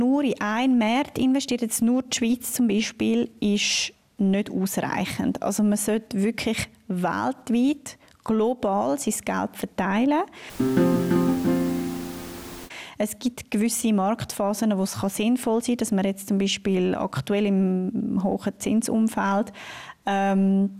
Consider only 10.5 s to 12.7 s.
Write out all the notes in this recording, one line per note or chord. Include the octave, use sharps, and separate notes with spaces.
C3
F3 C4
C3
F3 C4
F2
F3 C4 F4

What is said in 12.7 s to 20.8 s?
Es gibt gewisse Marktphasen, wo es sinnvoll sein kann, dass man jetzt zum Beispiel aktuell im hohen Zinsumfeld ähm,